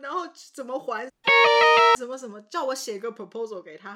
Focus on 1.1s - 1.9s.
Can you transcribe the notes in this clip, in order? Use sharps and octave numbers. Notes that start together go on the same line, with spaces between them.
A#4 C#5
D5
D#5
E5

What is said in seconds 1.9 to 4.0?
什么什么？叫我写个 proposal 给他。